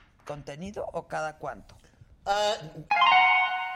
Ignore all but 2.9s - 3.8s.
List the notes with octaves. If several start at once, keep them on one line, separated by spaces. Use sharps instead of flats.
G#5
F5
C6
A#5
F#5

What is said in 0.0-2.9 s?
contenido o cada cuánto? Ah,